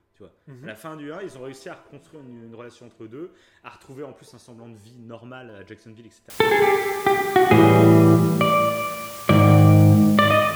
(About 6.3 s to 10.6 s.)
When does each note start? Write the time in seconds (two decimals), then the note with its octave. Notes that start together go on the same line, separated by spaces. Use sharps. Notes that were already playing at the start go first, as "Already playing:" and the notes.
6.40 A4
6.51 G#4
6.62 G4
7.07 G4
7.36 F#4
7.51 A2 E3 G3 G#4
8.41 D5
9.29 G#2 D#3 D5
10.19 D5
10.31 D#5